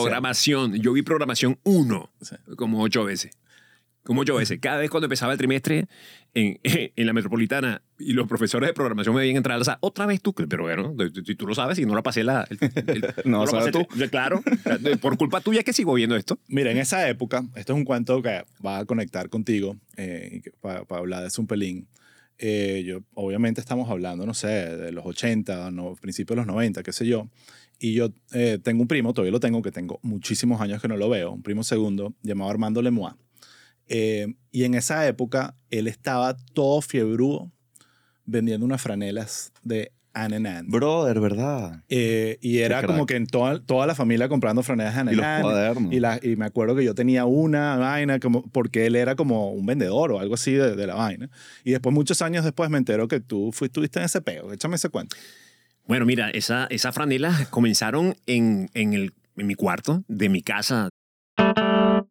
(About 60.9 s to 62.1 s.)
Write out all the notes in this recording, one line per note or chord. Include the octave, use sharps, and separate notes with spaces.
G3 A3
G3 A3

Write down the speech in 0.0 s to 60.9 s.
Programación. Yo vi programación 1 Sí. como ocho veces. Como ocho veces. Cada vez cuando empezaba el trimestre en, en la metropolitana y los profesores de programación me veían entrar a la sala, otra vez tú, pero bueno, si tú lo sabes y no la pasé la... el- el- No, lo sabes pasé- tú. Claro. Por culpa tuya es que sigo viendo esto. Mira, en esa época, esto es un cuento que va a conectar contigo eh, para hablar de eso un pelín. Eh, yo, obviamente estamos hablando, no sé, de los 80, no, principios de los 90, qué sé yo. Y yo eh, tengo un primo, todavía lo tengo, que tengo muchísimos años que no lo veo, un primo segundo, llamado Armando Lemois. Eh, y en esa época, él estaba todo fiebrudo vendiendo unas franelas de Anne and Anne. Brother, ¿verdad? Eh, y era como que en toda, toda la familia comprando franelas de Y los Anne. cuadernos. Y, la- y me acuerdo que yo tenía una vaina como, porque él era como un vendedor o algo así de, de la vaina. Y después, muchos años después, me entero que tú fuiste, estuviste en ese peo. Échame ese cuento. Bueno, mira, esa, esas franelas comenzaron en, en, el, en mi cuarto de mi casa,